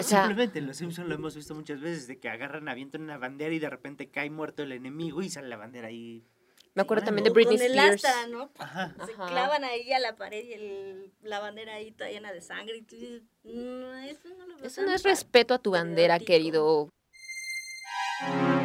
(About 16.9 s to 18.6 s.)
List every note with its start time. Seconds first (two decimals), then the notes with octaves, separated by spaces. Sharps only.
17.12 C7
17.84 G5 G#5 A#5 B5
18.19 C#3 F3 C4 C#4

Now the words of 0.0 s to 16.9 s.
o sea, Simplemente en Los Simpsons lo hemos visto muchas veces, de que agarran, avientan una bandera y de repente cae muerto el enemigo y sale la bandera ahí. me acuerdo también de Britney con el Spears. asta, ¿no? Ajá. Se clavan ahí a la pared y el- la bandera ahí está llena de sangre. Y tú dices, no, eso no lo Eso no es respeto a tu bandera, querido